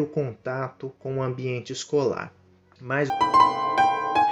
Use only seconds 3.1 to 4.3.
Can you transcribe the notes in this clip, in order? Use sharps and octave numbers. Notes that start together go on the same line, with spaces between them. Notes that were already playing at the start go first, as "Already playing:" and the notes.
Already playing: G5
B5
C6
B5
G5
G#5